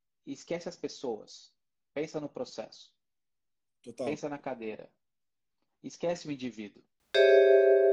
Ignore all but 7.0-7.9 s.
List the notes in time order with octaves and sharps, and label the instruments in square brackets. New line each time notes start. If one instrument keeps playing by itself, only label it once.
[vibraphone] G4 G#4 C5 C#5 D#5 E5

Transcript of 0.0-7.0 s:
Esquece as pessoas. Pensa no processo. Total. Pensa na cadeira. esquece o indivíduo.